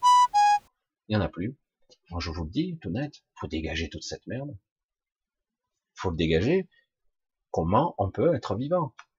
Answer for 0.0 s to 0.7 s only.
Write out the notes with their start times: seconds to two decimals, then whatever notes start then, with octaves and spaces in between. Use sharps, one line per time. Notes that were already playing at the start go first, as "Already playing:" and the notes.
0.04 B5
0.34 G#5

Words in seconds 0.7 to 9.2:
Il n'y en a plus. Moi, je vous le dis, tout net. Faut dégager toute cette merde. Faut le dégager. Comment on peut être vivant?